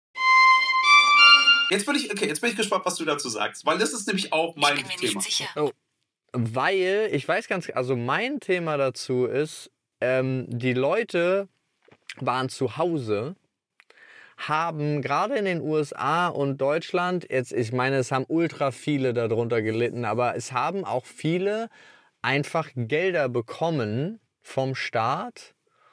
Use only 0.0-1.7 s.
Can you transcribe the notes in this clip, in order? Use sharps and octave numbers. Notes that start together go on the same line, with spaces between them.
C6
D6
F6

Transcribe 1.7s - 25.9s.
Jetzt bin ich, okay, jetzt bin ich gespannt, was du dazu sagst, weil das ist nämlich auch mein ich bin mir Thema. Nicht sicher. Oh. Weil, ich weiß ganz, also mein Thema dazu ist, ähm, die Leute waren zu Hause haben gerade in den USA und Deutschland, jetzt, ich meine, es haben ultra viele darunter gelitten, aber es haben auch viele einfach Gelder bekommen vom Staat,